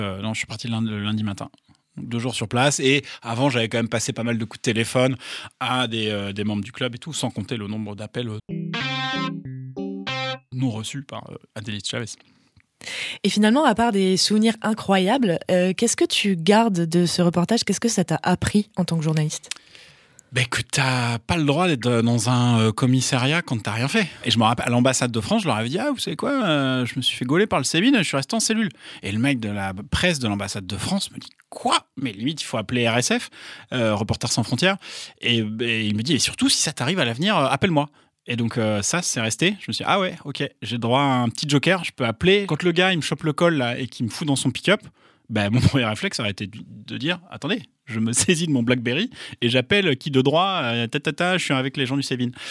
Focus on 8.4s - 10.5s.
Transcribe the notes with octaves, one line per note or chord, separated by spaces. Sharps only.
E3 G3
A#3
C#3 C4
E3 G3 C#4
C3
G3 C#4 G4
C3 C4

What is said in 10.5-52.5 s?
non reçus par euh, Adélie Chavez. Et finalement, à part des souvenirs incroyables, euh, qu'est-ce que tu gardes de ce reportage? Qu'est-ce que ça t'a appris en tant que journaliste? Ben que t'as pas le droit d'être dans un euh, commissariat quand t'as rien fait. Et je me rappelle à l'ambassade de France, je leur avais dit ah vous savez quoi, euh, je me suis fait gauler par le Sébine, je suis resté en cellule. Et le mec de la presse de l'ambassade de France me dit quoi? Mais limite il faut appeler RSF, euh, Reporters sans frontières. Et, et il me dit et surtout si ça t'arrive à l'avenir, appelle-moi. Et donc euh, ça, c'est resté. Je me suis dit, ah ouais, ok, j'ai droit à un petit joker, je peux appeler. Quand le gars, il me chope le col là, et qu'il me fout dans son pick-up, ben, mon premier réflexe aurait été de- dire, attendez, je me saisis de mon BlackBerry et j'appelle qui de droit, euh, ta, ta, je suis avec les gens du Sévin.